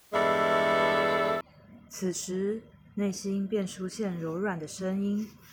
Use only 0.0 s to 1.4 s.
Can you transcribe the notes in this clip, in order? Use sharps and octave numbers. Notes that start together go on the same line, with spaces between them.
E2 G2 G#3 A4 D5 E5